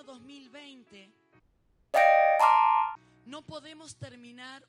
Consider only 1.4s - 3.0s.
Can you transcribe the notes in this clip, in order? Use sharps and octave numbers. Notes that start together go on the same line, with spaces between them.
D5 D#5 F5 G5 A#6 D7
A5 A#5 C6 D6 F6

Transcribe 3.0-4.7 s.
no podemos terminar